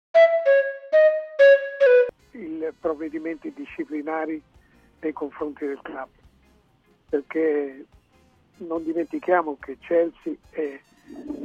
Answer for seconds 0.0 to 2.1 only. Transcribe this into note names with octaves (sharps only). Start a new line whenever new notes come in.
E5
C#5
D#5
C#5
C#5
B4